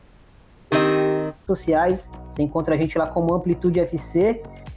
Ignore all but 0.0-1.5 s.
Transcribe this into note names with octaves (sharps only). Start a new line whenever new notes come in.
D#3 C4 G4 D#5